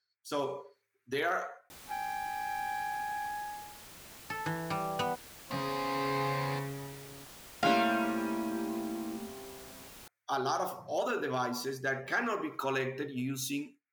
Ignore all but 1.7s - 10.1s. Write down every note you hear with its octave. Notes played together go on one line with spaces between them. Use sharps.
G5 G#5
A4
E3
G3
B3
C#3 B3 G#4 C5
C3 G3 A3 A#3 C#4 E4 F5